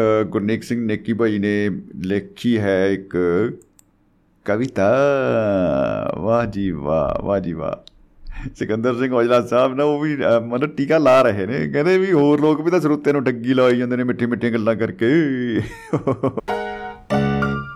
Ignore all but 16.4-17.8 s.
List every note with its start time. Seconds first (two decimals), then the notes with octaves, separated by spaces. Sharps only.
16.48 G#3 A#4 F#5
17.10 C#2 D5 F#5
17.42 D6 F6